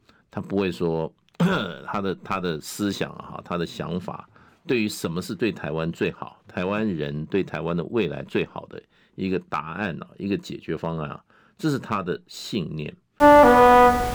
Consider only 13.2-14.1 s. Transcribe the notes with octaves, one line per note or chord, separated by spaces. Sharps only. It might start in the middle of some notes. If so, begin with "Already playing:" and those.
Already playing: D4
B3